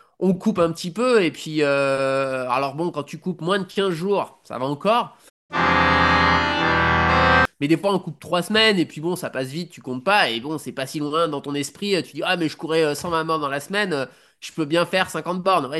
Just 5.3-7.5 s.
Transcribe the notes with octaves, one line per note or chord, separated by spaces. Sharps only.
E2 C3 F3 G#3 D4 D5
E2 B2 G3
C4 C5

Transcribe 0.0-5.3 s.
on coupe un petit peu. Et puis, alors bon, quand tu coupes moins de 15 jours, ça va encore.